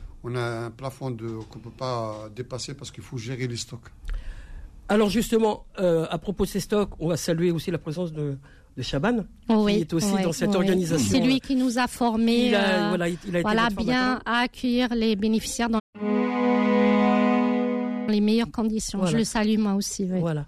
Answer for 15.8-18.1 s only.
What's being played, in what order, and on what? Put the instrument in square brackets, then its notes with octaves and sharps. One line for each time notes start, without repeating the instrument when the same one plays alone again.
[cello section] G#3 B3